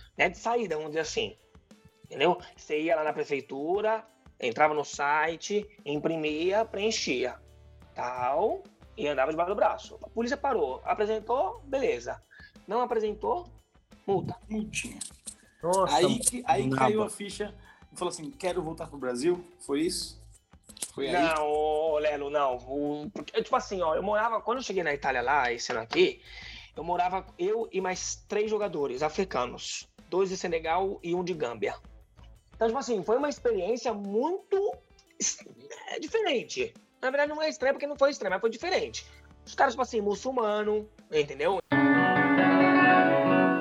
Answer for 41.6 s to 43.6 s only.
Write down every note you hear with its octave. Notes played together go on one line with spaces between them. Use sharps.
C#3 D4
F#3 B3
C#3 D4
F#3 B3 C#4 E4
E4
C#3 D4 F#4
D4 F#4
F#3 B3
C#4 E4
C#3
F#3 B3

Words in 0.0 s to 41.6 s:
né, de saída, vamos dizer assim. Entendeu? Você ia lá na prefeitura, entrava no site, imprimia, preenchia. Tal. e andava debaixo do braço. A polícia parou, apresentou, beleza. Não apresentou, multa. Multinha. Nossa, Aí, que- aí nada. caiu a ficha e falou assim: quero voltar pro Brasil. Foi isso? Foi? Não, ô, Lelo, não. O- porque, tipo assim, ó, eu morava, quando eu cheguei na Itália lá, esse ano aqui, eu morava eu e mais três jogadores africanos. Dois de Senegal e um de Gâmbia. Então, tipo assim, foi uma experiência muito é, diferente. Na verdade, não é estranha porque não foi estranha, mas foi diferente. Os caras, tipo assim, muçulmano, entendeu?